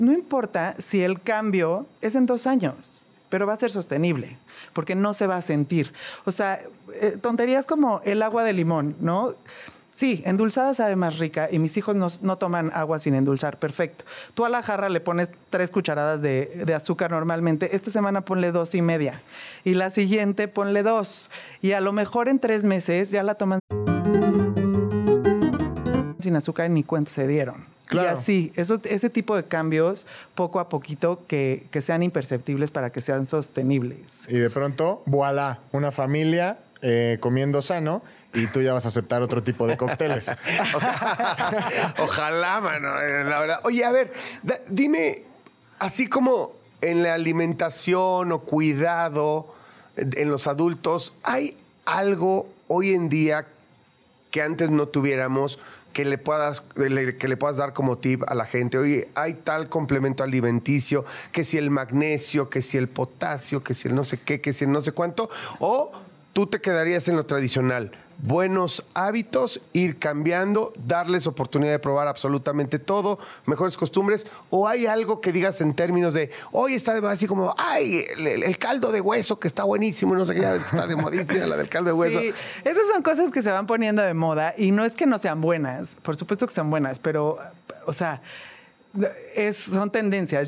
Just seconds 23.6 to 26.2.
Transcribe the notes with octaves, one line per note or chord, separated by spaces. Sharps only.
G#2
F3 D4
G#3
G4
G3 F4
G#4
G#2 G4
G3 D5
G#2
G#3
B2 G#4
G#3 G4
B2 D#4
D4
D2 D#4
D2
B3
D3 C4